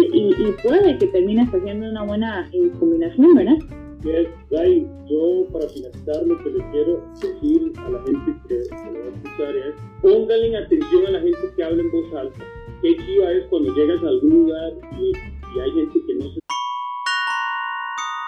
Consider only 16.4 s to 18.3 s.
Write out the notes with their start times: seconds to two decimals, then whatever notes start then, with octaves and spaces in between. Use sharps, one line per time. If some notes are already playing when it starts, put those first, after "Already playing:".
16.50 B5 C#6 C#7
17.06 C#6 F#6 A#6 F7
17.27 A#5 C6
17.98 D#6 C#7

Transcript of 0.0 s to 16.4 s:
y, y puede que termine haciendo una buena eh, combinación, ¿verdad? Yes, Ray, yo para finalizar lo que le quiero decir a la gente que, que lo va a escuchar es pónganle atención a la gente que habla en voz alta. Qué chiva es cuando llegas a algún lugar y, y hay gente que no se